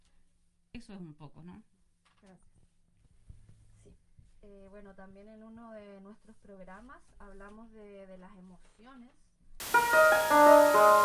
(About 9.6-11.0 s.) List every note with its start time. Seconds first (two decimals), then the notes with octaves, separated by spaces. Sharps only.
9.74 A#4
9.93 D#5
10.12 G#5
10.30 D4
10.46 D#5
10.74 G#3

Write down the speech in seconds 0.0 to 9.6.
Eso es un poco, ¿no? Gracias. Sí. Eh, bueno, también en uno de nuestros programas hablamos de, las emociones